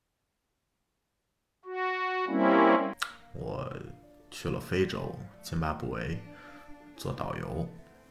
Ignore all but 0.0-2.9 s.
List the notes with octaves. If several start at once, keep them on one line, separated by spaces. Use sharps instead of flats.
F#4
G3 A#3 C4 C#4 E4